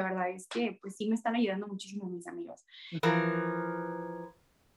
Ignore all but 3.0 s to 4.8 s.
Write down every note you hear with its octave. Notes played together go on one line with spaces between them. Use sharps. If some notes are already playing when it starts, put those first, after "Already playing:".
E3 F3 A#4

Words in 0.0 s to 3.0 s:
verdad es que pues sí me están ayudando muchísimo mis amigos.